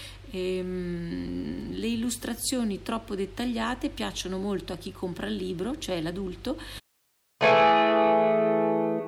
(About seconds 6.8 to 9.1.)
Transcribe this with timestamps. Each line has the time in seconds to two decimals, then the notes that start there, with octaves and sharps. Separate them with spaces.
7.41 E3 A3 G#4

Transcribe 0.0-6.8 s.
Ehm, le illustrazioni troppo dettagliate piacciono molto a chi compra il libro, cioè l'adulto,